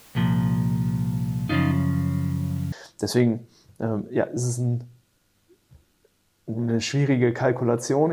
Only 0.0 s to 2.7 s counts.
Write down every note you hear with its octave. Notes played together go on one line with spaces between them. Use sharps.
C2 A#2 F3
F#2 C#3 F3 D#4 F4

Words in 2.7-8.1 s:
Deswegen ähm, ja, ist es ein, eine schwierige Kalkulation.